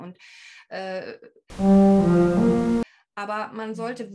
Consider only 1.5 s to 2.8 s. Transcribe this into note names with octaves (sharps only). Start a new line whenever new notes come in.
G3
F3
A#3